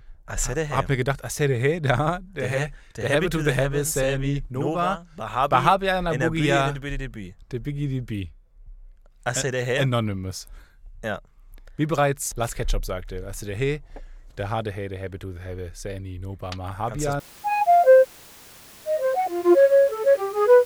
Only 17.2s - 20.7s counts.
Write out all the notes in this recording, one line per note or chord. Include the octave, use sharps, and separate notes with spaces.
G#5
F5
C5
D#5
C5
F#5
F4
F4
C#5
C#5
A4
C#5
G4
G#4
B4